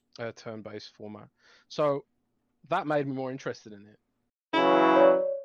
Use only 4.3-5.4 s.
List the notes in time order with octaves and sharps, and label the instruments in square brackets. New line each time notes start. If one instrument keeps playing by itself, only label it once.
[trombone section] C#3 E3 F#3 [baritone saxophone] E4
[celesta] C#5 D5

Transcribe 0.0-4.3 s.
uh, turn-based format. So that made me more interested in it.